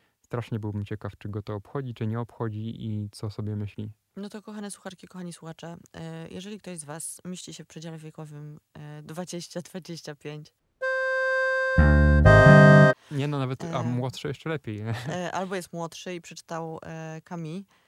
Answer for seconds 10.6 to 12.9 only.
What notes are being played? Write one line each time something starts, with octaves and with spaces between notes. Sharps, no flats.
C5
D2
G#1 C3 C5 D#5
D3 G3